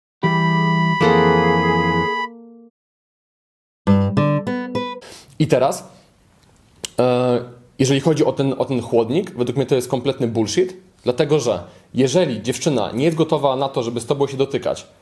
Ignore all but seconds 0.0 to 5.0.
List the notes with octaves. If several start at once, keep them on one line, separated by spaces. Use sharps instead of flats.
E3 G3 G4 G#4 B5
F2 E3 A#3 C4 G#4 A4 F#5
G2
D3
B3
B4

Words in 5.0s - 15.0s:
I teraz, e, jeżeli chodzi o ten, o ten chłodnik, według mnie to jest kompletny bullshit, dlatego że jeżeli dziewczyna nie jest gotowa na to, żeby z tobą się dotykać,